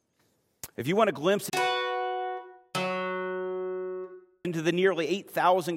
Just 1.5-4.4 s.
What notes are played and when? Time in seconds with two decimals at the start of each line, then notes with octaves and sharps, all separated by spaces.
1.53 F#4 B4
2.75 F#3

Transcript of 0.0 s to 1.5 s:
If you want a glimpse